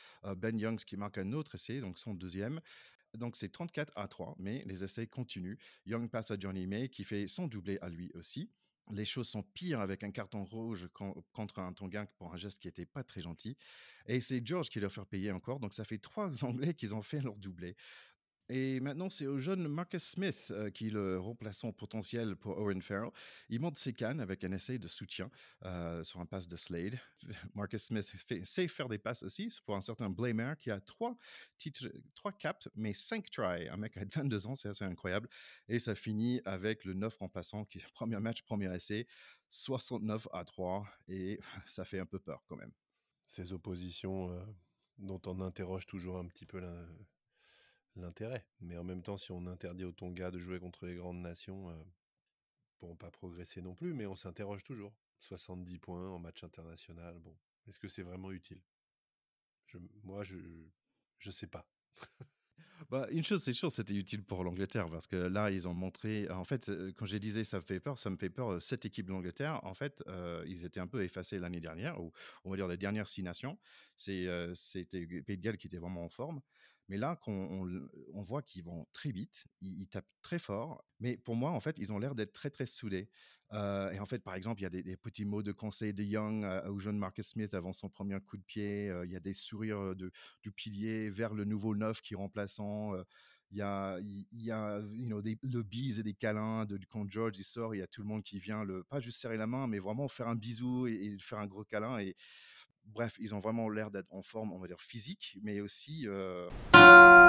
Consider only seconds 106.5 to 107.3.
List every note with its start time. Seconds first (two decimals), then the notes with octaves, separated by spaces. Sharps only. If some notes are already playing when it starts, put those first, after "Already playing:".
106.73 F#3 F4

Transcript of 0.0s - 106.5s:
Euh, ben Youngs qui marque un autre essai, donc son deuxième. Donc c'est 34 à 3, mais les essais continuent. Young passe à Johnny May qui fait son doublé à lui aussi. les choses sont pires avec un carton rouge contre un Tongan pour un geste qui était pas très gentil. Et c'est George qui leur fait payer encore. Donc ça fait trois Anglais qui ont fait leur doublé. Et maintenant, c'est au jeune Marcus Smith euh, qui est le remplaçant potentiel pour Owen Farrell. Il monte ses cannes avec un essai de soutien euh, sur un passe de Slade. Marcus Smith sait faire des passes aussi pour un certain Blamer qui a trois, trois caps, mais cinq tries. Un mec à 22 ans, c'est assez incroyable. Et ça finit avec le neuf remplaçant qui premier match, premier essai, 69 à 3. Et ça fait un peu peur quand même. Ces oppositions euh, dont on interroge toujours un petit peu la l'intérêt. Mais en même temps, si on interdit aux Tonga de jouer contre les grandes nations, euh, pourront pas progresser non plus, mais on s'interroge toujours. 70 points en match international, bon, est-ce que c'est vraiment utile? Moi, je je sais pas. Bah, une chose, c'est sûr, c'était utile pour l'Angleterre parce que là, ils ont montré. En fait, euh, quand j'ai disais ça me fait peur, ça me fait peur. Euh, cette équipe de l'Angleterre, en fait, euh, ils étaient un peu effacés l'année dernière, ou on va dire les dernières six nations. C'était Pays de Galles qui était vraiment en forme. Mais là, on, on, voit qu'ils vont très vite, ils, tapent très fort. Mais pour moi, en fait, ils ont l'air d'être très, très soudés. Euh, et en fait, par exemple, il y a des, petits mots de conseil de Young au jeune Marcus Smith avant son premier coup de pied. Euh, il y a des sourires de, du pilier vers le nouveau neuf qui est remplaçant. Euh, il y a, il y a you know, des, le bise et des câlins de, quand George il sort, il y a tout le monde qui vient le pas juste serrer la main, mais vraiment faire un bisou et, et faire un gros câlin. Et bref, ils ont vraiment l'air d'être en forme, on va dire physique, mais aussi euh,